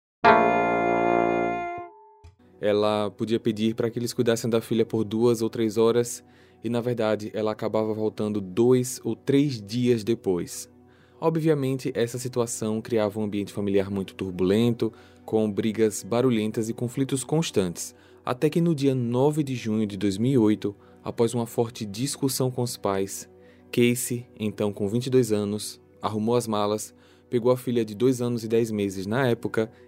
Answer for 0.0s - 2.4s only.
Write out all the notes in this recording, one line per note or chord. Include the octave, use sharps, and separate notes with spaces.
A#1 A3 A#3 F4 G#4 A5 B5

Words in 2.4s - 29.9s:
ela podia pedir para que eles cuidassem da filha por duas ou três horas e, na verdade, ela acabava voltando dois ou três dias depois. Obviamente, essa situação criava um ambiente familiar muito turbulento, com brigas barulhentas e conflitos constantes, até que no dia 9 de junho de 2008, após uma forte discussão com os pais, Casey, então com 22 anos, arrumou as malas, pegou a filha de 2 anos e 10 meses na época